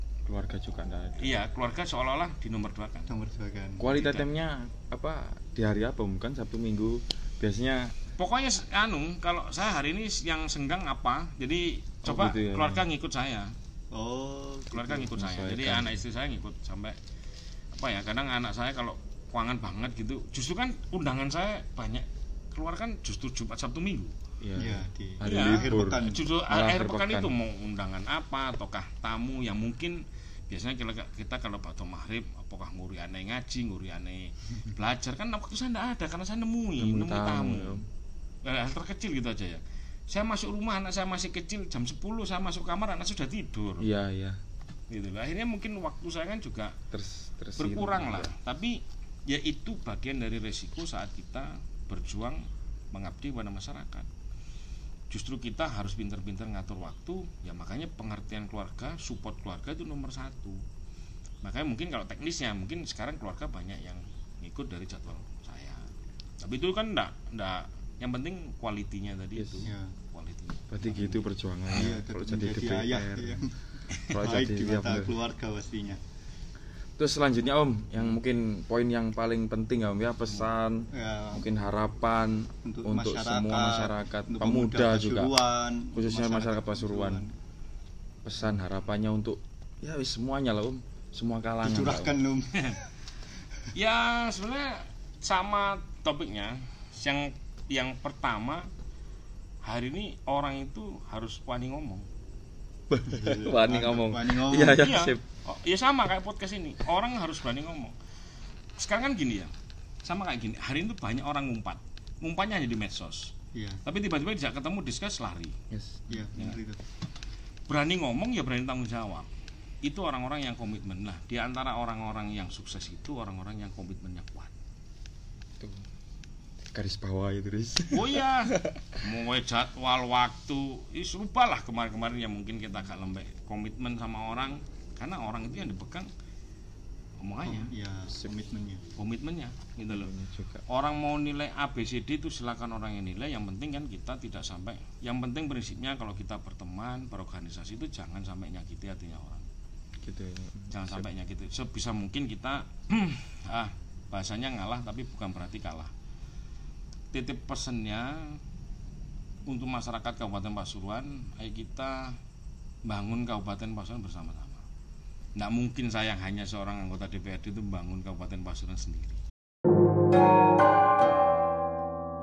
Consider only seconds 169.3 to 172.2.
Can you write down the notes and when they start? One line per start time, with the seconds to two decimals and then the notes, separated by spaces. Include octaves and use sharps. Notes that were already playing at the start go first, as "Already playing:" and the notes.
169.64 G#2 D#3 F3
170.12 F#3 A#4 G#5
170.59 D4 G#4 G5 C6 F#6
170.99 E2 C4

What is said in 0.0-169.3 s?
keluarga juga enggak ada. Iya keluarga seolah-olah di nomor dua kan? Nomor dua kan. kualitas time-nya apa di hari apa om? Kan sabtu minggu. Biasanya pokoknya anu kalau saya hari ini yang senggang apa jadi coba gitu ya. keluarga ngikut saya Oh, keluarga ngikut saya jadi anak istri saya ngikut sampai apa ya kadang anak saya kalau keuangan banget gitu justru kan undangan saya banyak keluar kan justru Jumat Sabtu Minggu ya, Iya, di hari Iya. libur Akhir pekan. justru Malah akhir pekan pekan. itu mau undangan apa ataukah tamu yang mungkin biasanya kita, kita kalau waktu maghrib apakah nguri aneh ngaji nguri aneh belajar kan waktu saya tidak ada karena saya nemui Nemu nemu, tamu, tamu, ya. Nah, hal terkecil gitu aja ya saya masuk rumah anak saya masih kecil jam 10 saya masuk kamar anak sudah tidur. Iya iya. Gitu akhirnya mungkin waktu saya kan juga terus terus berkurang lah. tapi ya itu bagian dari resiko saat kita berjuang mengabdi pada masyarakat. Justru kita harus pinter-pinter ngatur waktu ya makanya pengertian keluarga support keluarga itu nomor satu. Makanya mungkin kalau teknisnya mungkin sekarang keluarga banyak yang ngikut dari jadwal saya. Tapi itu kan enggak enggak yang penting kualitinya tadi Yes. itu Iya. kualitinya berarti gitu perjuangannya Iya, kalau tetap jadi DPR ayah yang kalau baik jadi di ya mata bener. keluarga pastinya. terus selanjutnya om yang mungkin poin yang paling penting ya om ya pesan Ya, mungkin harapan untuk, untuk masyarakat, semua masyarakat untuk pemuda juga Pasuruan, khususnya masyarakat Pasuruan pesan harapannya untuk ya wis semuanya lah om semua kalangan lah, Om. Ya sebenarnya sama topiknya. Yang yang pertama hari ini orang itu harus wani ngomong. Wani ngomong. Wani ngomong. Iya, ya, Iya. sip. Oh, ya sama kayak podcast ini. Orang harus berani ngomong. Sekarang kan gini ya. Sama kayak gini. Hari ini tuh banyak orang ngumpat. Ngumpatnya hanya di medsos. Iya, Tapi tiba-tiba tidak ketemu diskus lari. Yes. iya, Ya. Berani ngomong ya berani tanggung jawab. Itu orang-orang yang komitmen. Nah, di antara orang-orang yang sukses itu orang-orang yang komitmennya kuat. Garis bawah itu, Riz. Oh iya, mau jadwal waktu, is lah kemarin-kemarin yang mungkin kita agak lembek komitmen sama orang, karena orang itu yang dipegang omongannya, Iya, komitmennya. komitmennya, gitu loh. Ini juga. Orang mau nilai A, B, C, D itu silakan orang yang nilai. Yang penting kan kita tidak sampai. Yang penting prinsipnya kalau kita berteman, berorganisasi itu jangan sampai nyakiti hatinya orang. Gitu ya. Jangan sampai nyakiti. Sebisa mungkin kita ah bahasanya ngalah tapi bukan berarti kalah. Titip pesennya untuk masyarakat Kabupaten Pasuruan, ayo kita bangun Kabupaten Pasuruan bersama-sama. Nggak mungkin saya yang hanya seorang anggota DPRD itu membangun Kabupaten Pasuruan sendiri.